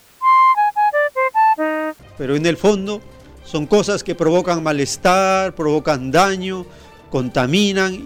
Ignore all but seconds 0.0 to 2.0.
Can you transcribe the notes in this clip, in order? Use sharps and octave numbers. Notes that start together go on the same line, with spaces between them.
C6
G#5
G#5
D5
C5
A5
D#4